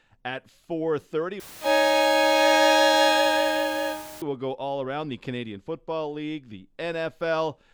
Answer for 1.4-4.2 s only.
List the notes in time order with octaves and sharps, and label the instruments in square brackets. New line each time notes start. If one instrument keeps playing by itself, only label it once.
[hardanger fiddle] D#4 G#5 [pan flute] C#5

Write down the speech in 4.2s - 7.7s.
We'll go all around the Canadian Football League, the NFL.